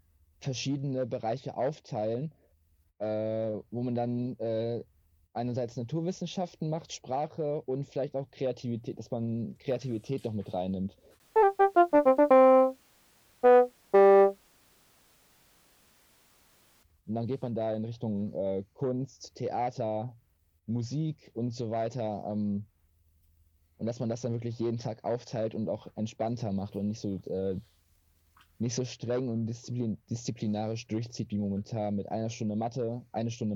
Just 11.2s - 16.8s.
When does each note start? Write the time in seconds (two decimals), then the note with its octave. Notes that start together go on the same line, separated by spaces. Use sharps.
11.36 A4
11.42 G4
11.60 G4
11.77 F4
11.93 D4
12.06 C4
12.18 D4
12.31 C4
13.44 B3
13.94 G3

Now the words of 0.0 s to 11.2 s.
verschiedene Bereiche aufteilen, äh, wo man dann äh, einerseits Naturwissenschaften macht, Sprache und vielleicht auch Kreativität, dass man Kreativität noch mit reinnimmt.